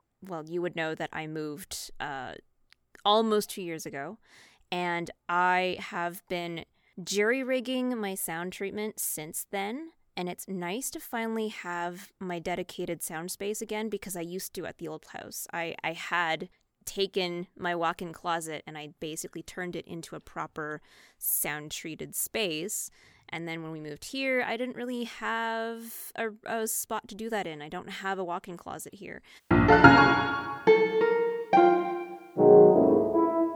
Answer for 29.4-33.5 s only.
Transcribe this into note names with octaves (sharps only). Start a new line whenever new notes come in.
A#1
A4 F5 A5 F#6
F#1 C#3 F5 G#5 A#5 F6
G#5 C#6
A4
A#4
F4 G5
B2 D#3 F#3 G#3
C#2 G#2 C#3 A3 A#3 E4
E4